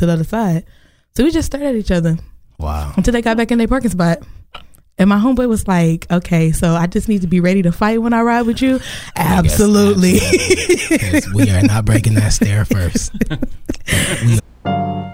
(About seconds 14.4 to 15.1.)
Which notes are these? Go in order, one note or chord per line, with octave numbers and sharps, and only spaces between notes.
G2 D3 F#3 F5